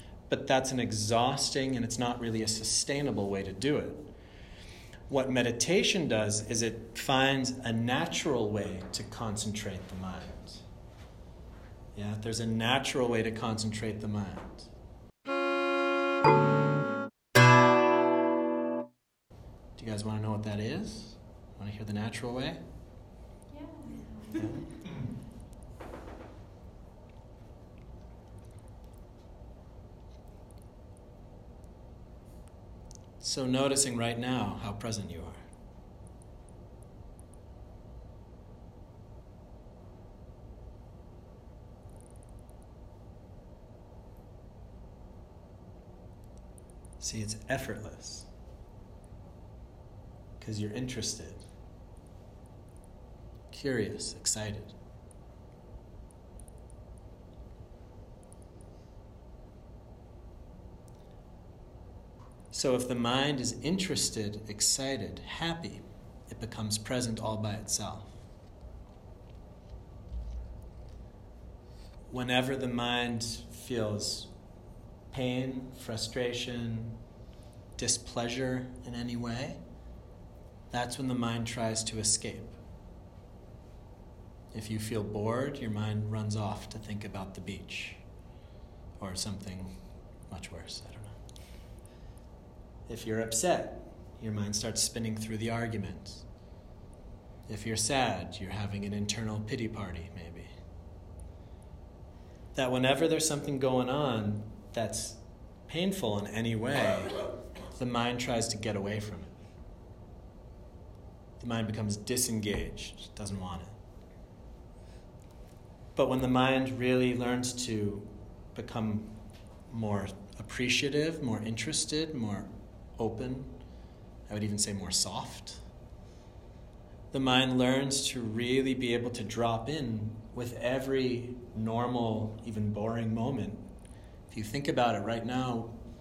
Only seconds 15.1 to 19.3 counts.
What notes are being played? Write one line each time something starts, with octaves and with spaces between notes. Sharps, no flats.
C#4 F4
A2 D3 G#3 B3 F#4 A4 A5
B2 D4 E4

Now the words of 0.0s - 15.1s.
But that's an exhausting and it's not really a sustainable way to do it. What meditation does is it finds a natural way to concentrate the mind. Yeah, there's a natural way to concentrate the mind.